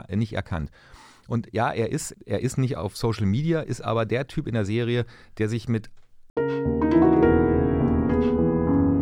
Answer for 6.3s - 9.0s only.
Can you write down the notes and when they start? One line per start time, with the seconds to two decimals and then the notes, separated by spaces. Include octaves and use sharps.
6.37 C#3 A#4
6.65 D#2
6.81 D#4
6.91 E3 E4
7.02 F#4
7.13 G#4
7.23 E1 A#4
7.52 C#3
7.80 D#2
8.09 B3 G#4
8.38 E3
8.67 F#2